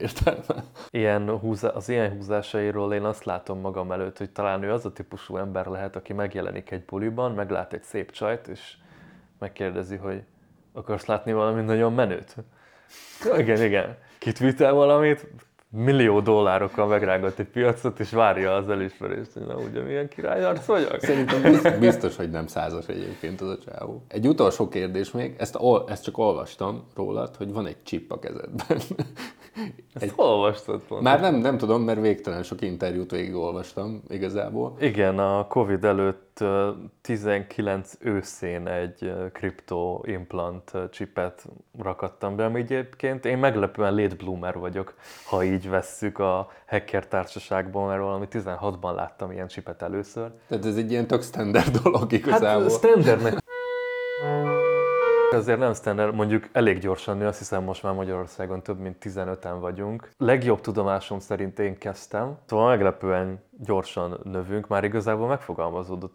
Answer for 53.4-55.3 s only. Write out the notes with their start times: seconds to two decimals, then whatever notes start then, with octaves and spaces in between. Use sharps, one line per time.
53.50 B4
54.20 D3
54.45 B4 D6
55.01 A#4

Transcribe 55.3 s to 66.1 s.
azért nem standard, mondjuk elég gyorsan nő, azt hiszem most már Magyarországon több mint 15-en vagyunk. Legjobb tudomásom szerint én kezdtem, szóval meglepően gyorsan növünk, már igazából megfogalmazódott,